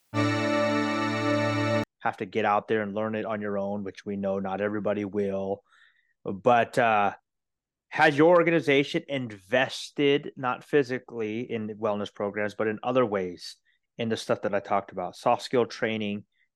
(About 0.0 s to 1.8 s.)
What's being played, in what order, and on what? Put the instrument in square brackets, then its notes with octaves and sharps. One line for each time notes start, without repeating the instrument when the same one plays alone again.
[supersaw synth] A2 D4 D5 E6 A#6 C#7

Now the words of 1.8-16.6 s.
have to get out there and learn it on your own, which we know not everybody will. But uh, has your organization invested not physically in wellness programs, but in other ways in the stuff that I talked about, soft skill training